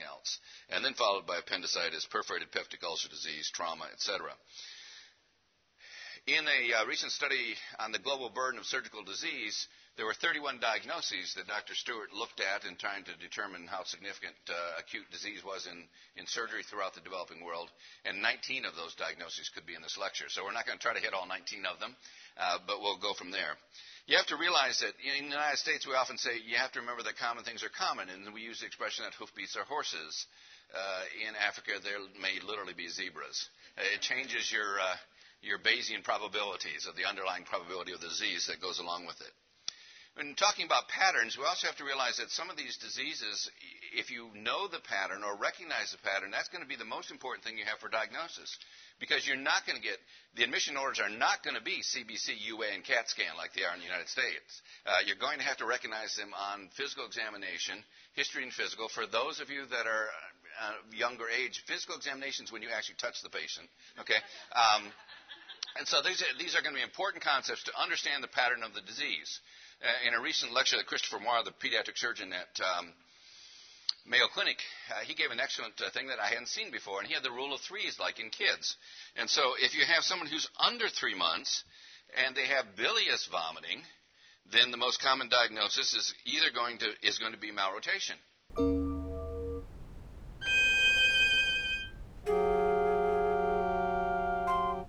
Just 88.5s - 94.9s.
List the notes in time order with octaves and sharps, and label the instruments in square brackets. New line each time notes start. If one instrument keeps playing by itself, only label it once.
[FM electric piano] D#2 C#4 A#4 E5 D6
[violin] G6 D#7
[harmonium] F#3 G4 [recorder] G#4 [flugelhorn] F5
[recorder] C6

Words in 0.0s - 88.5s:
else, and then followed by appendicitis, perforated peptic ulcer disease, trauma, etc. In a uh, recent study on the global burden of surgical disease, there were 31 diagnoses that Dr. Stewart looked at in trying to determine how significant uh, acute disease was in, in surgery throughout the developing world, and 19 of those diagnoses could be in this lecture. So we're not going to try to hit all 19 of them, uh, but we'll go from there. You have to realize that in the United States, we often say you have to remember that common things are common, and we use the expression that hoofbeats are horses. Uh, in Africa, there may literally be zebras. It changes your, uh, your Bayesian probabilities of the underlying probability of the disease that goes along with it. when talking about patterns, we also have to realize that some of these diseases, if you know the pattern or recognize the pattern, that's going to be the most important thing you have for diagnosis. Because you're not going to get, the admission orders are not going to be CBC, UA, and CAT scan like they are in the United States. Uh, you're going to have to recognize them on physical examination, history and physical. For those of you that are uh, younger age, physical examinations when you actually touch the patient, okay? Um, and so these are, these are going to be important concepts to understand the pattern of the disease. Uh, in a recent lecture that Christopher Moir, the pediatric surgeon at um, Mayo Clinic, uh, he gave an excellent uh, thing that I hadn't seen before, and he had the rule of threes, like in kids. And so, if you have someone who's under three months and they have bilious vomiting, then the most common diagnosis is either going to is going to be malrotation.